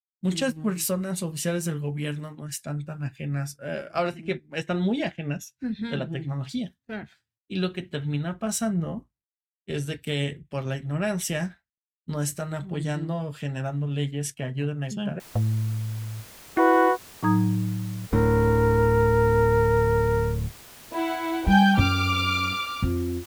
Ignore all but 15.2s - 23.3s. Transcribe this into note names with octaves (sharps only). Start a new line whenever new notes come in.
A2
E4 F#4 B4
A2 F#3 D#4 A#5 D#6 G#6
D1 A2 D3 A#4
E4 F#5
G3 G5 G#5 G6
F#2 D6 F6
F2